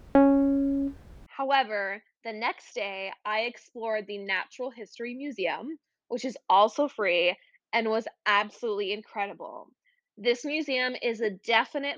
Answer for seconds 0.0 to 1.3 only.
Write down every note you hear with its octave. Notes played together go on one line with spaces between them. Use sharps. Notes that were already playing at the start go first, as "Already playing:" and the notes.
C#4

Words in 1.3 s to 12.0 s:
However, the next day I explored the Natural History Museum, which is also free and was absolutely incredible. This museum is a definite